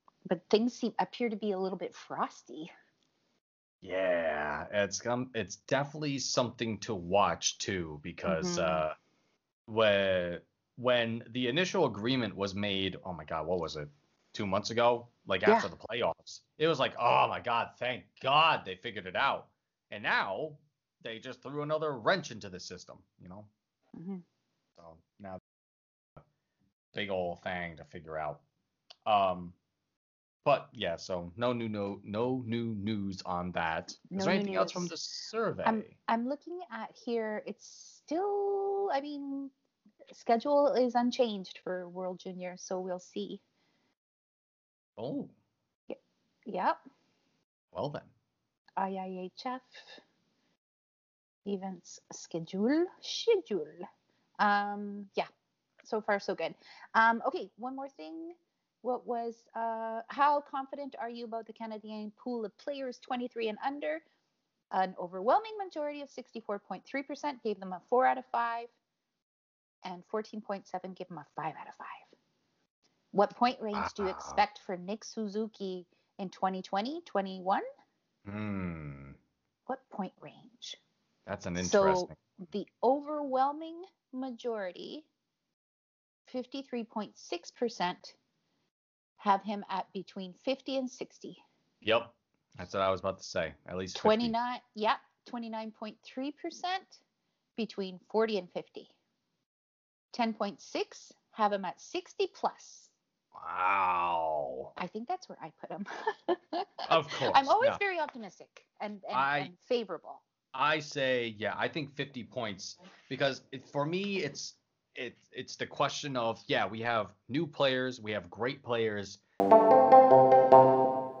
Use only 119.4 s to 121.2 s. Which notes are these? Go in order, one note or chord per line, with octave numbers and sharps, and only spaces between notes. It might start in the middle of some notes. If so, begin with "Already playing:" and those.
Already playing: G2
A3
C4
C4
C3
C4
C3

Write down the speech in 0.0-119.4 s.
But things seem appear to be a little bit frosty. Yeah, it's um, it's definitely something to watch too because Mhm. uh, when when the initial agreement was made, oh my God, what was it? Two months ago, like Yeah. after the playoffs, it was like, oh my God, thank God they figured it out, and now they just threw another wrench into the system, you know. Mhm. So now, big old thing to figure out. Um, but yeah, so no new no no new news on that. Is No there anything else from the survey? I'm I'm looking at here. It's still. I mean, schedule is unchanged for World Junior, so we'll see. oh, Yep. well then. IIHF events schedule schedule. Um, yeah. So far, so good. Um, okay, one more thing. What was uh, how confident are you about the Canadian pool of players 23 and under? An overwhelming majority of 64.3% gave them a 4 out of 5, and 14.7 gave them a 5 out of 5. What point range do you expect for Nick Suzuki in 2020, 21? Hmm, What point range? that's an interesting. So- interesting. The overwhelming majority, 53.6%, have him at between 50 and 60. yep, that's what I was about to say. At least 50. 29, yeah, 29.3% between 40 and 50. 10.6 have him at 60 plus. Wow. I think that's where I put him. Of course. I'm always yeah. very optimistic and, and, I- and favorable. I say, yeah, I think 50 points because it, for me, it's it's it's the question of yeah, we have new players, we have great players,